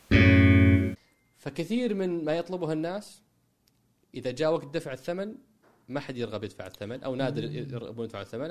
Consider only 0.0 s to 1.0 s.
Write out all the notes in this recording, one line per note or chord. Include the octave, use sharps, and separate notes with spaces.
F#2 A2